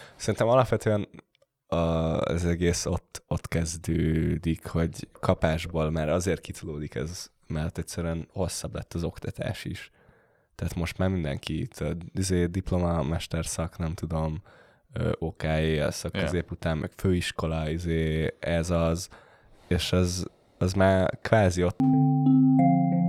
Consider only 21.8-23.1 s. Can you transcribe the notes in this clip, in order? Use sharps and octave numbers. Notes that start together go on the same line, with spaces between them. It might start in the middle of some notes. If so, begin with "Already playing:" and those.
Already playing: D3 C4 G5
D3
C4
F3 F5
F3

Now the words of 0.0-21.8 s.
szerintem alapvetően az egész ott, ott kezdődik, hogy kapásból már azért kitulódik ez, mert egyszerűen hosszabb lett az oktatás is. Tehát most már mindenki, tudod, izé, diploma, mesterszak, nem tudom, ö, OKE, a szakközép után, meg főiskola, izé, ez az, és az, az már kvázi ott